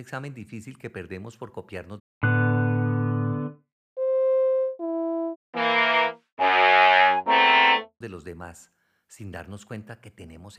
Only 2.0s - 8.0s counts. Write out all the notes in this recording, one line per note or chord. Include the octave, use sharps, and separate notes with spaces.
A2 D3 B3 F#6
C5
E4
E3 A#3
F#2 G#5
E2 A3 C4 A#5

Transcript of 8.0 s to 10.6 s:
de los demás, sin darnos cuenta que tenemos